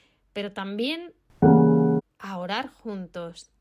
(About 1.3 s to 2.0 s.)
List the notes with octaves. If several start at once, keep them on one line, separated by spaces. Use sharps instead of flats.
C#3 E3 G3 A#3 F#5